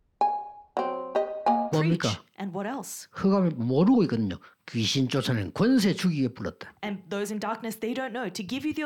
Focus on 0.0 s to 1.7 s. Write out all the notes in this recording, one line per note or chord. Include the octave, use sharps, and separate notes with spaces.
G#5
F#3 C4
G4 D#5
A#3 D#5 G#5